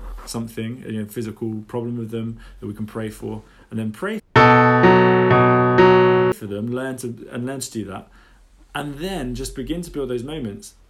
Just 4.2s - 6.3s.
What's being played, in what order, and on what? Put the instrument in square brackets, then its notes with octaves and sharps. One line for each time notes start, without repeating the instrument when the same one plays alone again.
[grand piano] B2 A4
F#3
B2
F#3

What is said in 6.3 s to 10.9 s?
for them, learn to and learn to do that and then just begin to build those moments.